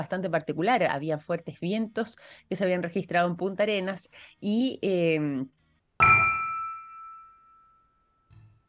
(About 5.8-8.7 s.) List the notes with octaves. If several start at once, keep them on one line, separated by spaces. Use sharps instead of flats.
E6 D7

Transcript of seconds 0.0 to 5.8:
bastante particular. Había fuertes vientos que se habían registrado en Punta Arenas y em,